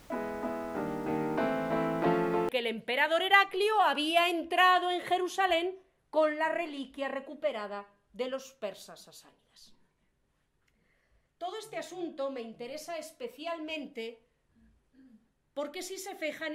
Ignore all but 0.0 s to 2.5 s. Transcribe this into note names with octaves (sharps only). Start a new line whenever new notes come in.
G#3 B3 E4
G#3 B3 E4
D#3 G3 A#3 D4
D#3 G3 A#3 D4
E3 A3 C4 E4
E3 A3 C4 E4
F3 A3 C#4 F4 A4
F4 A4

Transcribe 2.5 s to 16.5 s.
que el emperador Heraclio había entrado en Jerusalén con la reliquia recuperada de los persas sasánidas. Todo este asunto me interesa especialmente porque si se fijan